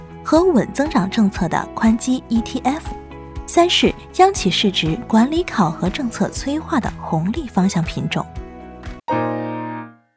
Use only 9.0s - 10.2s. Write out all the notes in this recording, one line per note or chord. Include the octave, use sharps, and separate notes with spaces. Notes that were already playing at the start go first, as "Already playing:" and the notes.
A#2 D#4 C5 A#5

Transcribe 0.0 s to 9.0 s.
和稳增长政策的宽基 ETF；三是央企市值管理考核政策催化的红利方向品种。